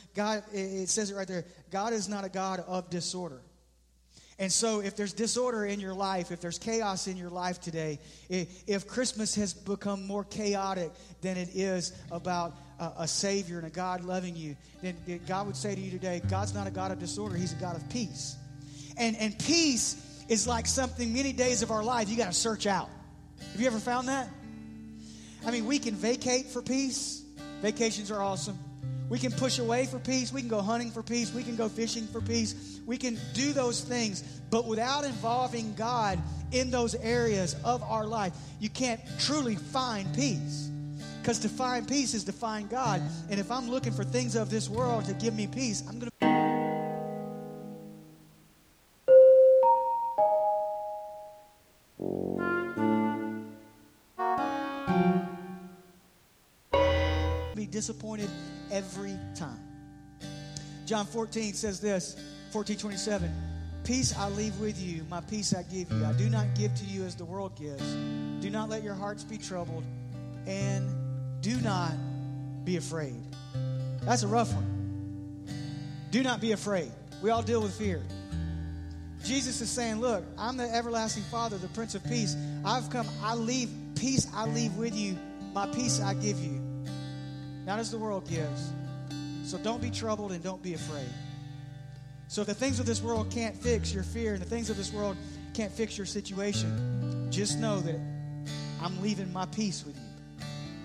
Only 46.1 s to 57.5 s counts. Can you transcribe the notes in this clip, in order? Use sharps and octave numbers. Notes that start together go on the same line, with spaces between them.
D#3 G#3 B3
C5
A#5
D#5 G#5
F#1
F4
A2 D4
A#3 F#4
C#4 D#4
F3 F#3 G5
E1 D#3 B4 C#5 B5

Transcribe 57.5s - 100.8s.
to be disappointed every time. John 14 says this 14 27. Peace I leave with you, my peace I give you. I do not give to you as the world gives. Do not let your hearts be troubled, and do not be afraid. That's a rough one. Do not be afraid. We all deal with fear. Jesus is saying, Look, I'm the everlasting Father, the Prince of Peace. I've come, I leave peace, I leave with you. My peace I give you. Not as the world gives. So don't be troubled and don't be afraid. So if the things of this world can't fix your fear and the things of this world can't fix your situation, just know that I'm leaving my peace with you.